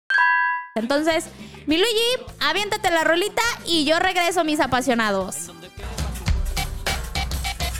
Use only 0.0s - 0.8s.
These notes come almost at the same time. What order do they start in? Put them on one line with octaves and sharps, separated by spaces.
G6 G#6 B5